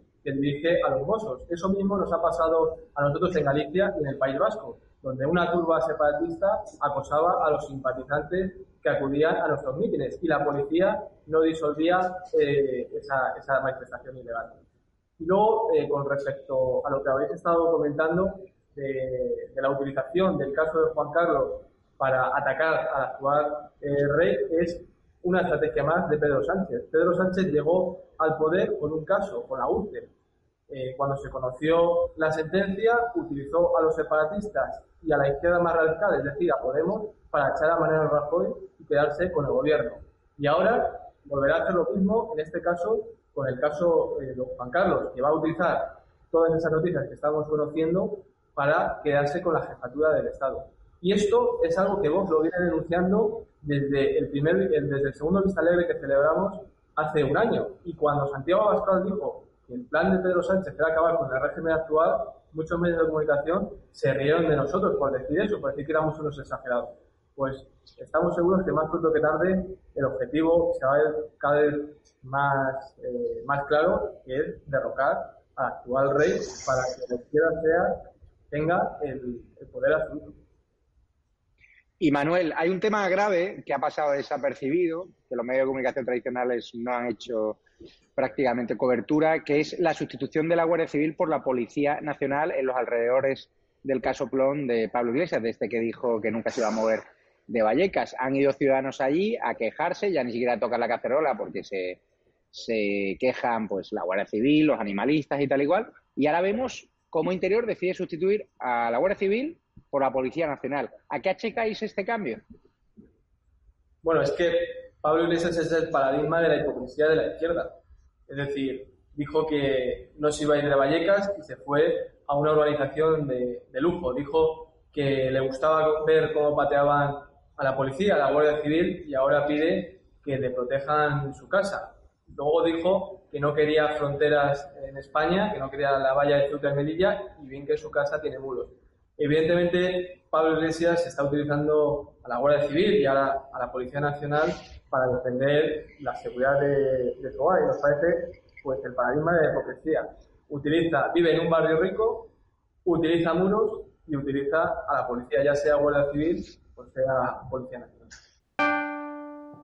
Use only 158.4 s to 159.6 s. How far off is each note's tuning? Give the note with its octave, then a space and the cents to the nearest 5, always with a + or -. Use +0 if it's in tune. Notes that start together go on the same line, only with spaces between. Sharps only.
D4 +0 G5 +0